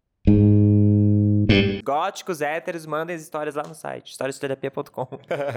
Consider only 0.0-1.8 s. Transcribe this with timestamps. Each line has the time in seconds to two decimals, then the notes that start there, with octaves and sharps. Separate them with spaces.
0.27 G#2
1.49 G2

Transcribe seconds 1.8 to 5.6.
Góticos, héteros, mandem as histórias lá no site, historiasterapia.com.